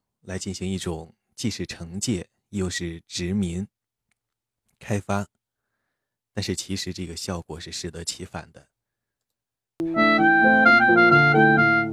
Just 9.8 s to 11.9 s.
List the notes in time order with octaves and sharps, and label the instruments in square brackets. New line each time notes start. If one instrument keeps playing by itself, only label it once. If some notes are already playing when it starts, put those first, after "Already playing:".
Already playing: [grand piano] E3
[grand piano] A3 D4 [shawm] E5
[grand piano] E3 [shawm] G5
[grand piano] A3 C4 E4
[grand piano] A#2 [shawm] F5
[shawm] G5
[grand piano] F3 A#3
[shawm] F5
[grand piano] D3 [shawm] F5
[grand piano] A3 E4 A4 [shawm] G5
[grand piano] A2 [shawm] F5